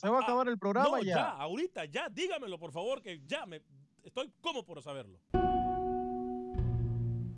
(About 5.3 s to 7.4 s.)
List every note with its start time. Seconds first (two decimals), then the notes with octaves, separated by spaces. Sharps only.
5.34 B3 F#4
6.54 A#2 F3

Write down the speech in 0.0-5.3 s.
¿Se va a ah, acabar el programa ya? Ya, ahorita, ya, dígamelo por favor, que ya me estoy como por saberlo.